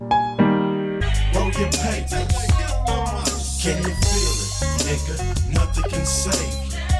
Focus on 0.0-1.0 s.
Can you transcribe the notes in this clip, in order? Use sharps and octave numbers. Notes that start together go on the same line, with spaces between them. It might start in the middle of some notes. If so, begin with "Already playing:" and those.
Already playing: A#2 G3 D4
G#5
D#3 G3 A#3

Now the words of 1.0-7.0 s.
Roll your papers. Can you feel it, nigga? Nothing can save.